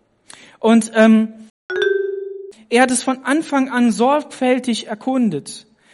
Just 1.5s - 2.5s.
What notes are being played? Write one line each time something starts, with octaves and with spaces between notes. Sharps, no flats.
F#4
G#4
G4